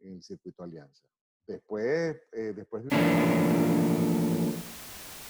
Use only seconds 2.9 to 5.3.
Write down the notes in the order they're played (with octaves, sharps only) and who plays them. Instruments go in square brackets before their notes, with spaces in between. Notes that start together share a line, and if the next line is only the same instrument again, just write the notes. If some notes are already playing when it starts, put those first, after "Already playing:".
[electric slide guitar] E3 F3 A3 A#3 C#4 D4